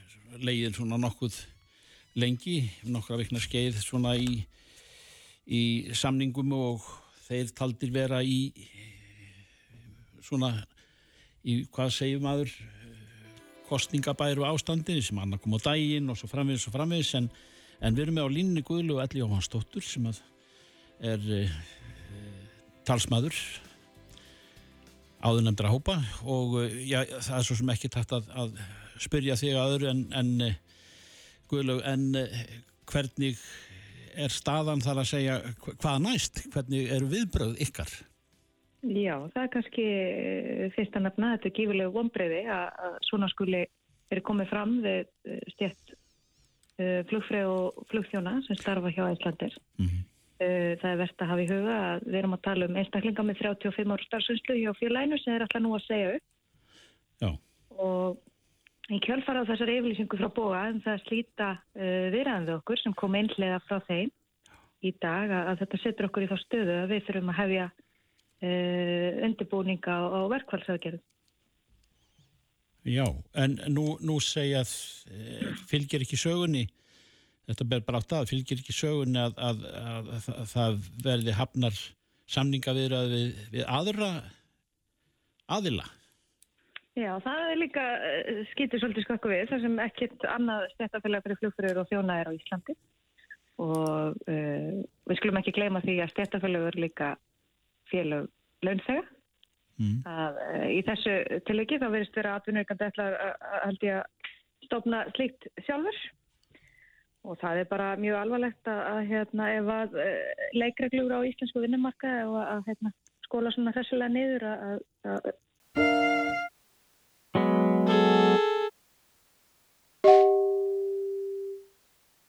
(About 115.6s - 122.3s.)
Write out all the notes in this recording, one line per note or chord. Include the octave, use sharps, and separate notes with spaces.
D4 A#4 E5 F5
F#3 G#3 B3
G#4 A4
G4 D#5 F#5